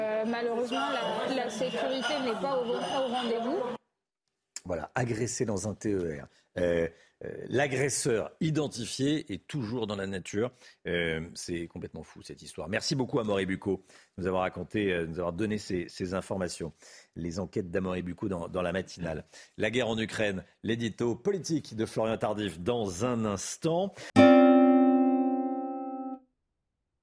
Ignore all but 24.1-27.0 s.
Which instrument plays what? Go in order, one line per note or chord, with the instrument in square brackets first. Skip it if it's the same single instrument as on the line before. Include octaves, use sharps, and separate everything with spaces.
[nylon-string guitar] C4 C#4 F4 D5